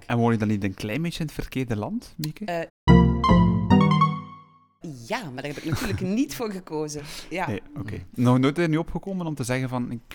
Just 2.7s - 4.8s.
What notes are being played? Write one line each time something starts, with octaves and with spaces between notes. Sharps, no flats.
C#2 C3 F3 A#3 B5
C6
A#1 G#2 F3 A3 B5
G2 D#3 G3 B3 A#5
C#6
C6
C#6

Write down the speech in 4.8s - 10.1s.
Uh, ja, maar daar heb ik natuurlijk niet voor gekozen. Ja. Nee, oké. Okay. Nog nooit er nu opgekomen om te zeggen van, ik